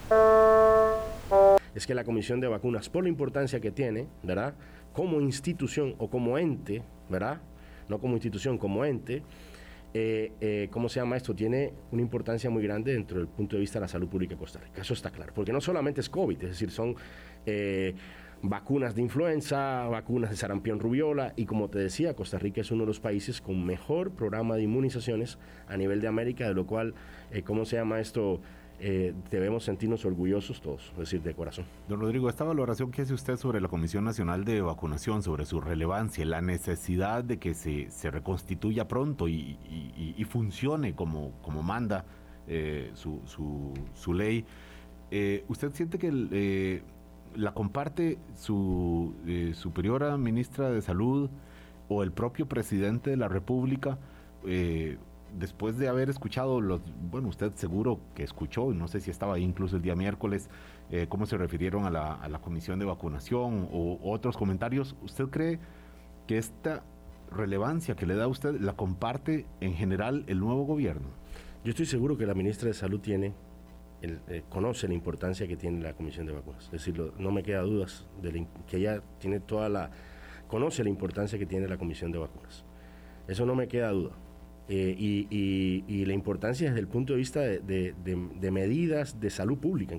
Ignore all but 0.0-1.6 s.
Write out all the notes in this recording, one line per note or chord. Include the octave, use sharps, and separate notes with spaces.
A3
G3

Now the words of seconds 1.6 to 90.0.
es que la Comisión de Vacunas, por la importancia que tiene, ¿verdad? Como institución o como ente, ¿verdad? No como institución, como ente, eh, eh, ¿cómo se llama esto? Tiene una importancia muy grande dentro del punto de vista de la salud pública de Costa Rica. Eso está claro. Porque no solamente es COVID, es decir, son eh, vacunas de influenza, vacunas de sarampión rubiola, y como te decía, Costa Rica es uno de los países con mejor programa de inmunizaciones a nivel de América, de lo cual, ¿cómo se llama esto? Eh, debemos sentirnos orgullosos todos, es decir, de corazón. Don Rodrigo, esta valoración que hace usted sobre la Comisión Nacional de Vacunación, sobre su relevancia, la necesidad de que se, se reconstituya pronto y, funcione como, como manda eh, su, su, ley, eh, ¿usted siente que la comparte su superiora ministra de Salud o el propio presidente de la República? Después de haber escuchado, los, bueno, usted seguro que escuchó, no sé si estaba ahí incluso el día miércoles, eh, cómo se refirieron a la, comisión de vacunación o otros comentarios, ¿usted cree que esta relevancia que le da a usted la comparte en general el nuevo gobierno? Yo estoy seguro que la ministra de Salud tiene, eh, conoce la importancia que tiene la comisión de vacunas. Es decir, no me queda dudas de que ella tiene toda la, conoce la importancia que tiene la comisión de vacunas. Eso no me queda duda. Eh, y, la importancia desde el punto de vista de, medidas de salud pública en